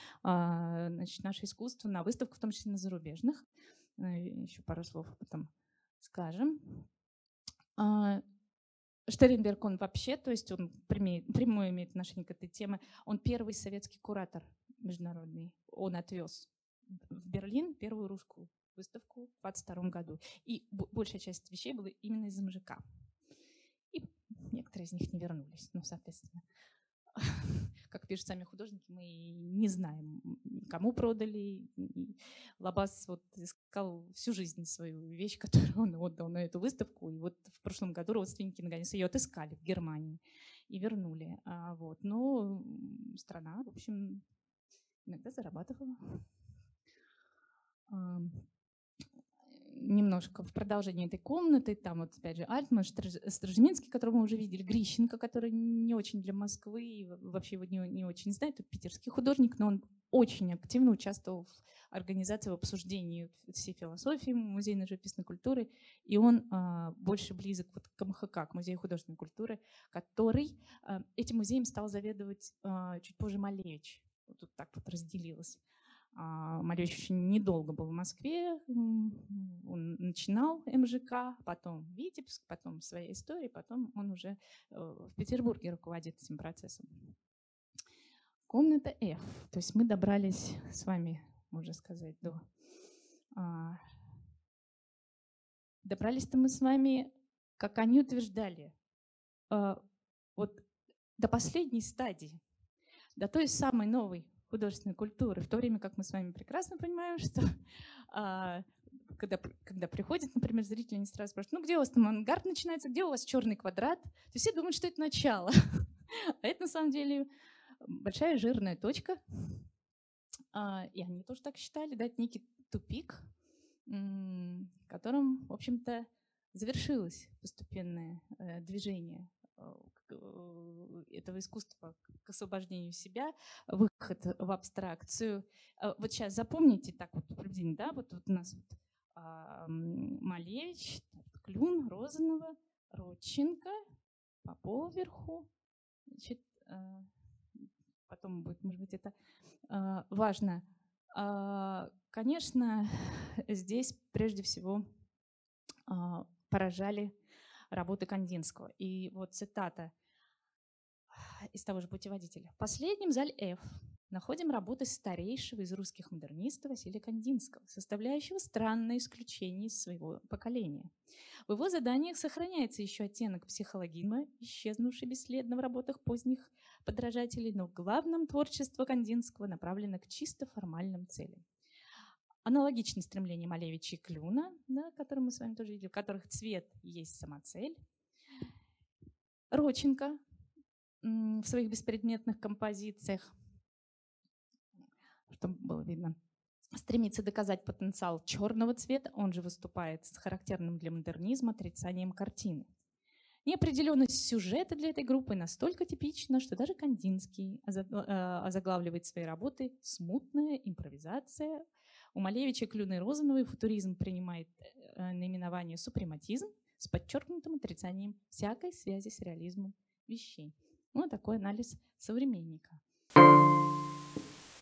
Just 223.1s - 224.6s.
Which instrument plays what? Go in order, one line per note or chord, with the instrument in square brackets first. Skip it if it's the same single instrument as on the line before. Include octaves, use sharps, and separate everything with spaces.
[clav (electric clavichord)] D3 F3 [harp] C6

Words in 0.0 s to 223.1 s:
э, значит, наше искусство на выставках, в том числе на зарубежных. Э, еще пару слов об этом скажем. А, Штернберг, он вообще, то есть он прямое имеет отношение к этой теме, он первый советский куратор международный. Он отвез в Берлин первую русскую выставку в 22 году. И большая часть вещей была именно из МЖК. И некоторые из них не вернулись, ну, соответственно. как пишут сами художники, мы не знаем, кому продали. Лабас вот искал всю жизнь свою вещь, которую он отдал на эту выставку. И вот в прошлом году родственники наконец ее отыскали в Германии и вернули. А вот. Но страна, в общем, иногда зарабатывала немножко в продолжении этой комнаты, там вот опять же Альтман, Стражеминский, которого мы уже видели, Грищенко, который не очень для Москвы, и вообще его не, не очень знает, это питерский художник, но он очень активно участвовал в организации, в обсуждении всей философии музейной живописной культуры, и он а, больше близок вот к МХК, к Музею художественной культуры, который а, этим музеем стал заведовать а, чуть позже Малевич. Вот тут так вот разделилось. А, Малевич очень недолго был в Москве, он начинал МЖК, потом Витебск, потом своя история, потом он уже э, в Петербурге руководит этим процессом. Комната F. То есть мы добрались с вами, можно сказать, до... А, добрались-то мы с вами, как они утверждали, а, вот до последней стадии, до той самой новой художественной культуры, в то время как мы с вами прекрасно понимаем, что а, когда, когда приходит, например, зрители, они сразу спрашивают, ну где у вас там ангард начинается, где у вас черный квадрат? То все думают, что это начало. А это на самом деле большая жирная точка. А, и они тоже так считали, да, это некий тупик, которым, в общем-то, завершилось постепенное э, движение этого искусства к освобождению себя, выход в абстракцию. Э, вот сейчас запомните так вот приблизительно, да, вот, вот у нас вот, а, Малевич, Клюн, Розанова, Родченко, Попова вверху. Значит, потом будет, может быть, это важно. А, конечно, здесь прежде всего а, поражали работы Кандинского. И вот цитата из того же путеводителя. В последнем зале F находим работы старейшего из русских модернистов Василия Кандинского, составляющего странное исключение из своего поколения. В его заданиях сохраняется еще оттенок психологизма, исчезнувший бесследно в работах поздних подражателей, но в главном творчество Кандинского направлено к чисто формальным целям. Аналогичны стремления Малевича и Клюна, да, которые мы с вами тоже видели, в которых цвет есть самоцель. Роченко в своих беспредметных композициях, чтобы было видно, стремится доказать потенциал черного цвета, он же выступает с характерным для модернизма отрицанием картины. Неопределенность сюжета для этой группы настолько типична, что даже Кандинский э, озаглавливает свои работы «Смутная импровизация». У Малевича, Клюна и Розановой футуризм принимает э, наименование «супрематизм» с подчеркнутым отрицанием всякой связи с реализмом вещей. Вот такой анализ современника.